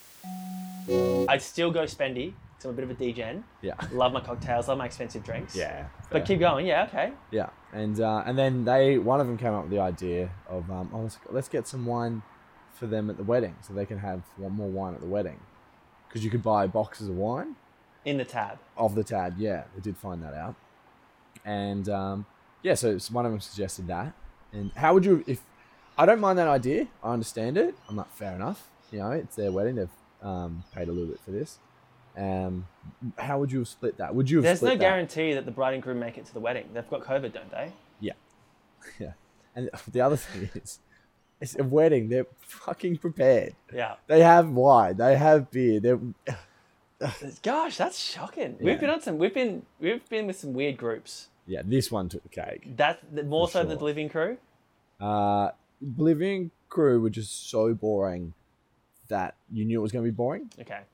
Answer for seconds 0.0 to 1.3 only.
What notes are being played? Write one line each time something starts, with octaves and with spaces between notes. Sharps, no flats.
F#3
F#2 B2 C#4 F#4 B4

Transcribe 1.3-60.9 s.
I'd still go spendy. Cause I'm a bit of a degen. yeah, Love my cocktails. Love my expensive drinks. yeah, But keep going. Yeah. Okay. Yeah, and uh, and then they one of them came up with the idea of um, oh, let's, let's get some wine for them at the wedding, so they can have one more wine at the wedding, because you could buy boxes of wine In the tab. of the tab. Yeah, they did find that out, and um, yeah, so it's- one of them suggested that. And how would you if I don't mind that idea? I understand it. I'm not fair enough. You know, it's their wedding. They've um, paid a little bit for this. Um, how would you have split that? Would you have There's no that? guarantee that the bride and groom make it to the wedding. They've got COVID, don't they? Yeah. Yeah. And the other thing is, it's a wedding. They're fucking prepared. Yeah. They have wine. They have beer. They're Gosh, that's shocking. Yeah. We've been on some. We've been. We've been with some weird groups. yeah. This one took the cake. That more so than the sure. living crew. Uh, Living Crew were just so boring that you knew it was going to be boring. Okay.